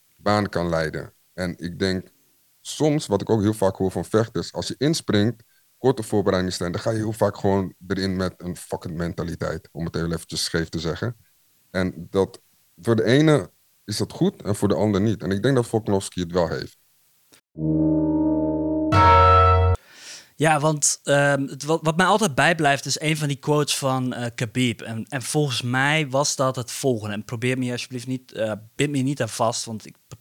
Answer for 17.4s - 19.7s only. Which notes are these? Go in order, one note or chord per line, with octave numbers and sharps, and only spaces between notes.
D#2 D4 D#4
F2 F#4 A#4 C#5 E5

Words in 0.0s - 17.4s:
baan kan leiden. En ik denk soms, wat ik ook heel vaak hoor van vechters, als je inspringt, korte voorbereidingstijd, dan ga je heel vaak gewoon erin met een fucking mentaliteit, om het heel eventjes scheef te zeggen. En dat voor de ene is dat goed en voor de ander niet. En ik denk dat Volkanovski het wel heeft.